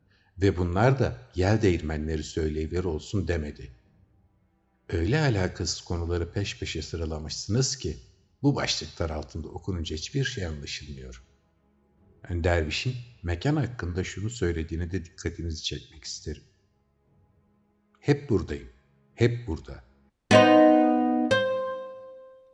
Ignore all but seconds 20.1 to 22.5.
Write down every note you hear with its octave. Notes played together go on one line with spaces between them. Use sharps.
B3 D#4 C5
C5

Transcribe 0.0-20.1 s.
ve bunlar da yel değirmenleri söyleyiver olsun demedi. Öyle alakasız konuları peş peşe sıralamışsınız ki bu başlıklar altında okununca hiçbir şey anlaşılmıyor. Dervişin mekan hakkında şunu söylediğine de dikkatinizi çekmek isterim. Hep buradayım, hep burada.